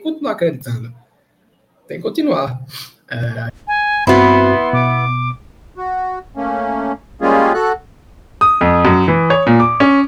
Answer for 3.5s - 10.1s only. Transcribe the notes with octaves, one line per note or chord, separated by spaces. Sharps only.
G#5
G2 B3 C4 E4 F#4 C6
B2 D6
F#4
A3 A#3 C#4
G3 G#3 A#3 C#4 F4 G#4
F#4 A4 F#6
D#6
F2
F#2
E3
C#5
A#2
D6
C#4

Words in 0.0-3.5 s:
que continuar acreditando tem que continuar. É, a